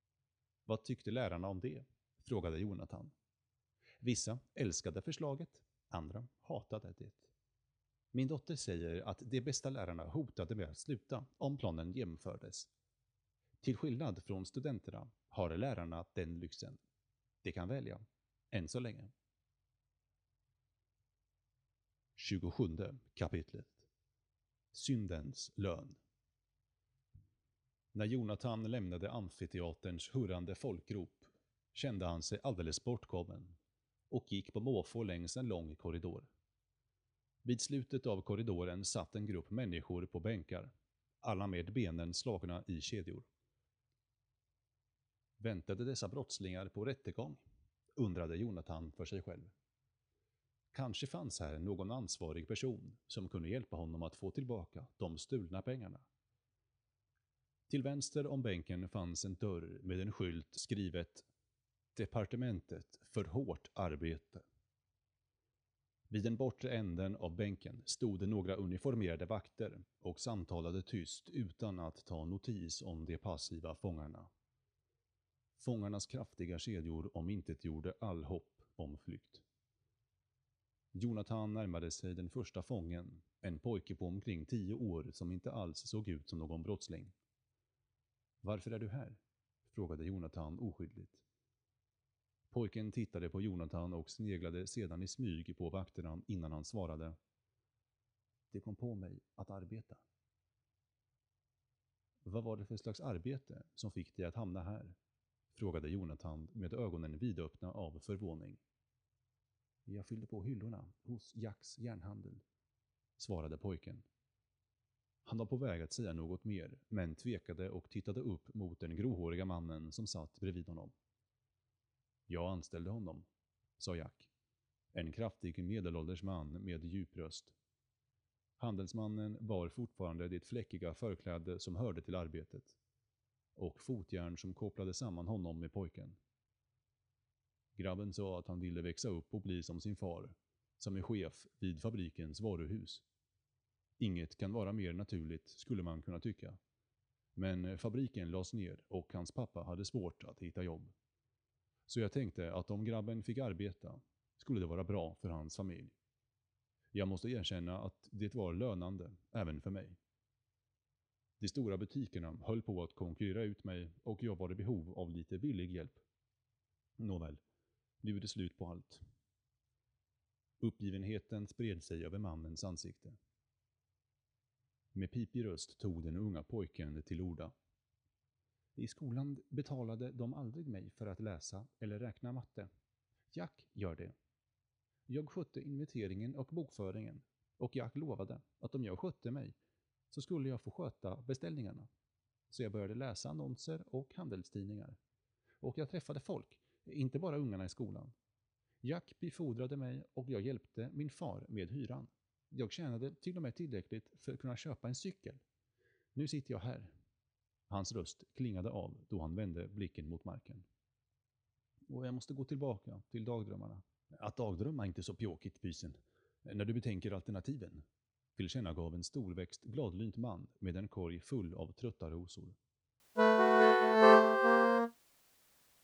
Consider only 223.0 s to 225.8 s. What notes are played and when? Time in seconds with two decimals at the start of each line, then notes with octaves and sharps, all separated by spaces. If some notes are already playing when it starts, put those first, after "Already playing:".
223.18 A3 B4
223.38 F#4
223.60 A4
223.81 A3
224.02 G4 C5
224.23 G4
224.43 A#3